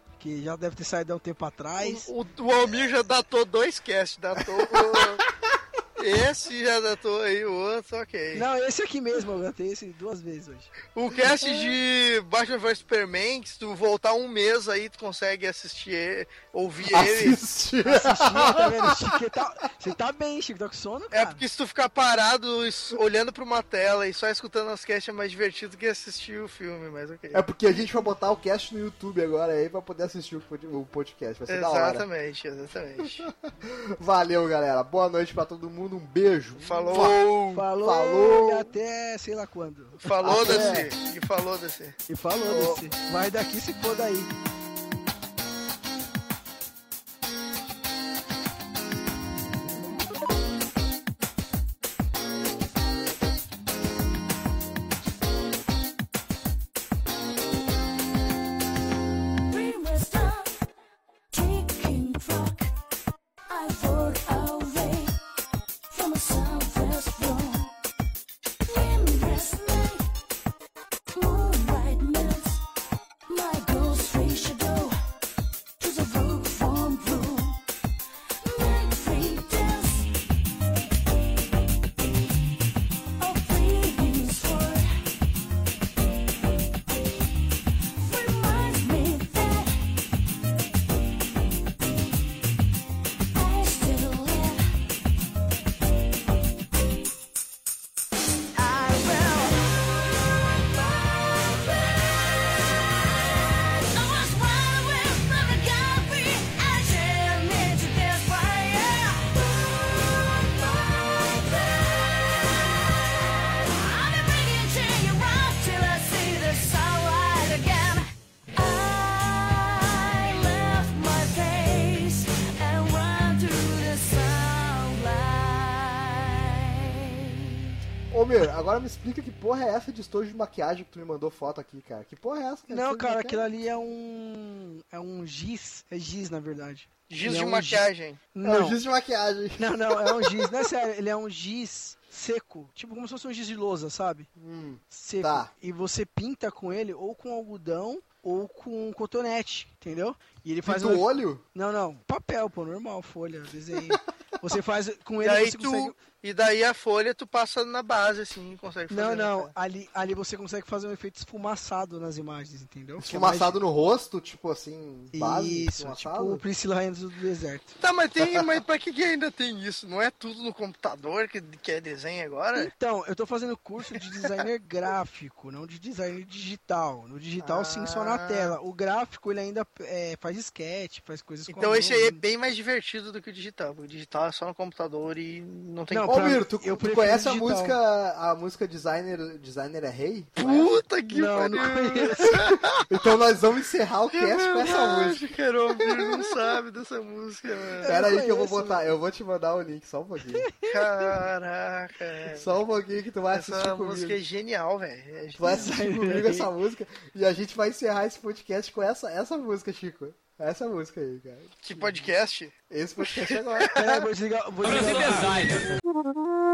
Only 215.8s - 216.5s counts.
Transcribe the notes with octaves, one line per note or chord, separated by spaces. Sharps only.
F4
D#4
C#4
D#4
F4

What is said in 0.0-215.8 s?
que já deve ter saído há um tempo atrás. O, o Almir já datou dois casts, datou o- esse já datou aí o outro, ok. Não, esse aqui mesmo, eu gastei esse duas vezes hoje. O cast de Batman vs Superman, que se tu voltar um mês aí, tu consegue assistir, ele, ouvir ele. Assiste. Assisti, tá vendo? Chico, tá... Você tá bem, Chico, tá com sono, É cara? porque se tu ficar parado olhando pra uma tela e só escutando as casts é mais divertido que assistir o filme, mas ok. É porque a gente vai botar o cast no YouTube agora aí pra poder assistir o pod- o podcast. Vai ser da hora. Exatamente, exatamente. Valeu, galera. Boa noite pra todo mundo. Um beijo. Falou! Falou, Falou. e até sei lá quando. Falou, Até. E falou, Daci. E falou desse. Vai daqui se for daí. Meu, agora me explica que porra é essa de estojo de maquiagem que tu me mandou foto aqui, cara. Que porra é essa? Não, Estojo de cara, aquilo ali é um. É um giz. É giz, na verdade. Giz Ele é de um maquiagem. É Não, o giz de maquiagem. não, não, é um giz. Não é sério, ele é um giz seco. Tipo como se fosse um giz de lousa, sabe? Hum, Seco. Tá. E você pinta com ele ou com algodão ou com cotonete, entendeu? E ele faz Pinta um o olho? Não, não, papel, pô, normal, folha, desenho. Você faz com E ele aí você tu. consegue E daí a folha tu passa na base, assim, consegue fazer. Não, né, não, cara? ali, ali você consegue fazer um efeito esfumaçado nas imagens, entendeu? É Esfumaçado no rosto, tipo assim, mais- base, Isso, esfumaçado? tipo o Priscila Rainha do deserto. Tá, mas tem. mas pra que, que ainda tem isso? Não é tudo no computador que, que é desenho agora? Então, eu tô fazendo curso de designer gráfico, não de designer digital. No digital, sim, só na Ah. tela. O gráfico, ele ainda é, faz sketch, faz coisas com Então esse aí é bem mais divertido do que o digital. porque O digital é só no computador e não tem Não, Ô, pra- Mir, tu, eu tu conhece a digital. música, a música Designer, Designer é Rei? Puta que Não, não conheço. Então nós vamos encerrar o É cast com essa música. cara, o Almir não sabe dessa música, mano. Pera aí que eu vou botar, eu vou te mandar o link, só um pouquinho. Caraca, velho. Só um pouquinho que tu vai assistir Essa comigo. música é genial, velho. É Tu vai assistir comigo essa música e a gente vai encerrar esse podcast com essa, essa música, Chico. Essa música aí, cara. Que podcast? Esse podcast agora. É, vou desligar, vou desligar